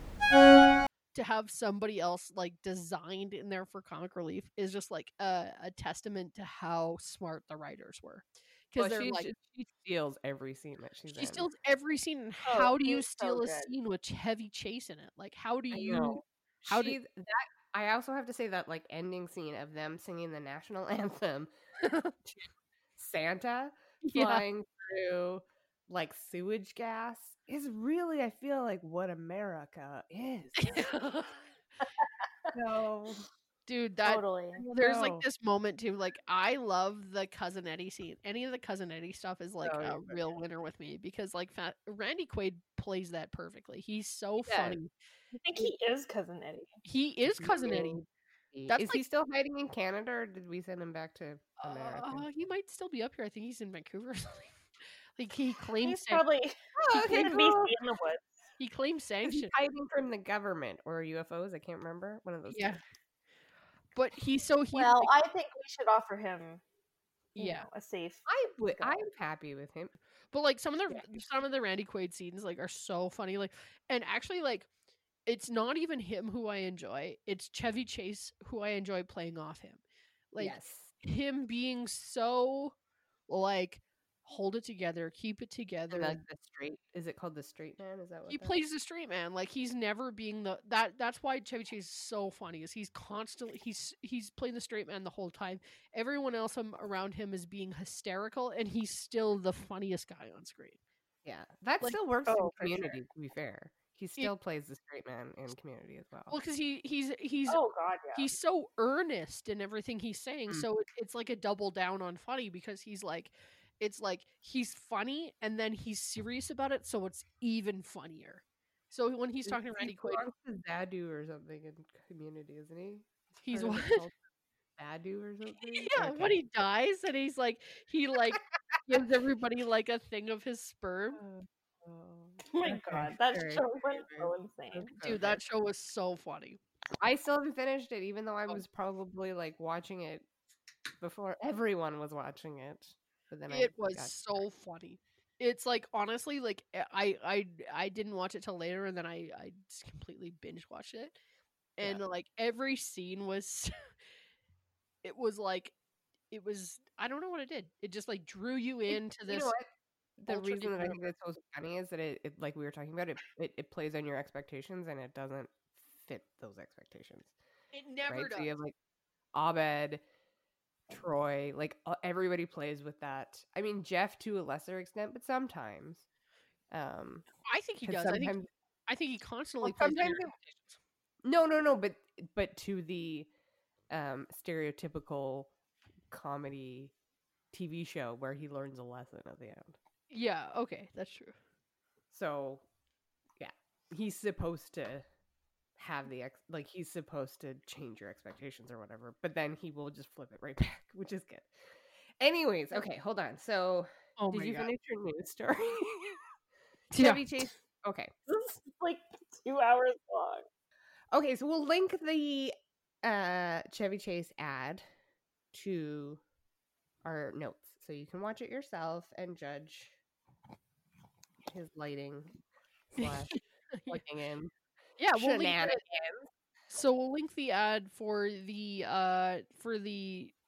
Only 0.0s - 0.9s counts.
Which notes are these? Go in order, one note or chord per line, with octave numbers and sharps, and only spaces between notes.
G#5
C#4 F#5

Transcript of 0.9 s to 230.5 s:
to have somebody else like designed in there for comic relief is just like a, a testament to how smart the writers were because Well, they're she, like she- she steals every scene that she's she in. steals every scene and Oh, how do you she's so steal a good. scene with Chevy Chase in it like how do you how do- that I also have to say that like ending scene of them singing the national anthem Santa yeah flying through like sewage gas is really I feel like what America is. so dude that totally. There's No. like this moment too. Like I love the cousin Eddie scene. Any of the cousin Eddie stuff is like Oh, yeah, a real winner with me because like fa- Randy Quaid plays that perfectly. He's so He does. funny. I think he is cousin Eddie. He is cousin Eddie. Is That's he like- still hiding in Canada or did we send him back to America? Uh, he might still be up here. I think he's in Vancouver. or something. like he claims He's san- probably Oh, he's in BC in the woods. he claims Is sanction. hiding from the government or UFOs? I can't remember. One of those. Yeah. two. But he's so he Well, I think we should offer him, yeah. know, a safe. i would i'm happy with him. But like some of the Yeah. some of the Randy Quaid scenes like are so funny. Like and actually like it's not even him who I enjoy. It's Chevy Chase who I enjoy playing off him. Like yes. him being so like hold it together, keep it together. And like the straight. Is it called the straight man? Is that what he that- plays the straight man. Like he's never being the that that's why Chevy Chase is so funny is he's constantly he's he's playing the straight man the whole time. Everyone else around him is being hysterical and he's still the funniest guy on screen. Yeah, that Like- still works Oh, in for sure. Community. To be fair, he still plays the straight man in Community as well. Well, because he he's he's Oh God, yeah. he's so earnest in everything he's saying. Mm. So it, it's like a double down on funny because he's like, it's like he's funny and then he's serious about it, so it's even funnier. So when he's Is- talking to he Randy Quaid, belongs to Zadu or something in Community, isn't he? he's Part of what? the cult Zadu or something. Yeah, when he dies and he's like, he like gives everybody like a thing of his sperm. Uh, Oh my god, that sure, show went so insane. Dude, that show was so funny. I still haven't finished it, even though I Oh. was probably like watching it before everyone was watching it. But then I It was got- so funny. It's like honestly, like eh, I I I didn't watch it till later, and then I I just completely binge watched it, and like every scene was, it was like, it was I don't know what it did. It just like drew you It- into you this. know what? The reason that I think that's so funny is that it, it like we were talking about, it, it it plays on your expectations and it doesn't fit those expectations. It never right? does. So you have like Abed, Troy, like everybody plays with that. I mean, Jeff to a lesser extent, but sometimes. Um, I think he does. I think I think he constantly Well, plays sometimes it- no, no, no, but but to the um stereotypical comedy TV show where he learns a lesson at the end. Yeah. Okay, that's true. So, yeah, he's supposed to have the ex like he's supposed to change your expectations or whatever, but then he will just flip it right back, which is good. Anyways, okay, hold on. So, Oh did you god. finish your news story? Yeah. Chevy Chase. Okay. This is like two hours long. Okay, so we'll link the uh Chevy Chase ad to our notes so you can watch it yourself and judge his lighting slash plugging in Yeah, we'll link. So we'll link the ad for the uh for the